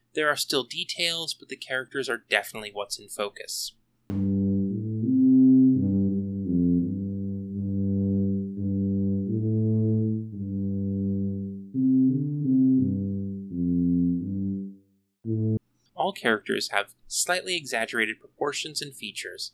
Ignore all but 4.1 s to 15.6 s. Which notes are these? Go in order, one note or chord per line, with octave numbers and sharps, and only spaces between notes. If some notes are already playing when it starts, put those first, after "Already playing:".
Already playing: G2
A2
C3
G2
G2
F2
G2
G2
G2
A2
G2
C3
D3
C3
G2
F2
G2
A2